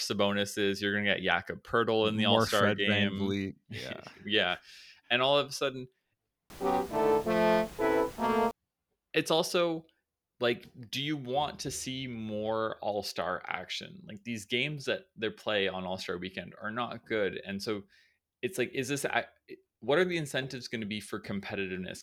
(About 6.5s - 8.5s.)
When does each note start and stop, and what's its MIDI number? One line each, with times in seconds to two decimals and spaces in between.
6.61 6.80 54
6.61 6.80 59
6.61 6.80 61
6.61 6.80 67
6.91 7.17 44
6.91 7.17 50
6.91 7.17 51
6.91 7.17 57
6.91 7.17 64
6.91 7.17 69
7.25 7.59 53
7.25 7.59 57
7.79 8.03 48
7.79 8.03 61
7.79 8.03 64
7.79 8.03 69
7.79 8.03 71
8.18 8.44 47
8.18 8.44 57
8.18 8.44 58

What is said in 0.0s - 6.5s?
Sabonis's you're going to get Jakob Poeltl in the all-star Fred game. Yeah. Yeah. And all of a sudden